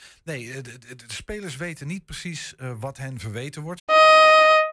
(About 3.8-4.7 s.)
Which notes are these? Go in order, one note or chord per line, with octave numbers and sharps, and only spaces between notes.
D#5